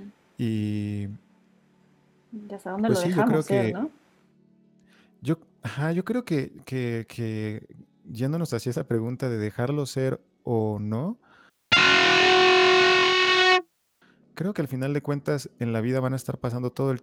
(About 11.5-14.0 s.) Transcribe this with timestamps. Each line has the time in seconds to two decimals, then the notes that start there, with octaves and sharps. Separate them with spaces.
11.73 F#4 F5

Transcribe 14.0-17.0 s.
creo que al final de cuentas en la vida van a estar pasando todo el